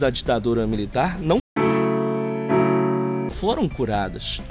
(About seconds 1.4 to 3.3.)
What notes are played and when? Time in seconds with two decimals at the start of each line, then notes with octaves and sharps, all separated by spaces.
1.56 C#3 F#3 A3 E4 A4
2.49 C#3 F#3 A3 E4 A4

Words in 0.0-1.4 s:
da ditadura militar não